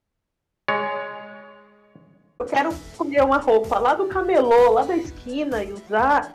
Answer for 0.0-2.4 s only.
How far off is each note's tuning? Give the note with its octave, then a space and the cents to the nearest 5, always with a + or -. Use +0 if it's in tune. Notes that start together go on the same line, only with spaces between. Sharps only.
G#3 +0 C#5 +15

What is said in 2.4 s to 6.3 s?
eu quero escolher uma roupa lá do camelô, lá da esquina e usar,